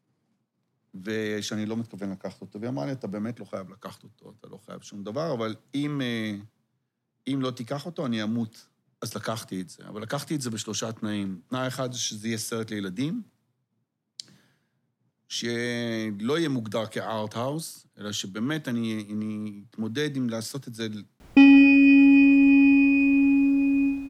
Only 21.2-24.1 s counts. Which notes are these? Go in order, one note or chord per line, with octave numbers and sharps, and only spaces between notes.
C#4 D#7